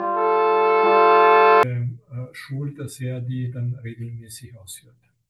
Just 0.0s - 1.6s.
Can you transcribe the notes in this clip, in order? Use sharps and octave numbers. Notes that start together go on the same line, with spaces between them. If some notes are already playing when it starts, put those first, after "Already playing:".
Already playing: G3 F4
A4
G3 F4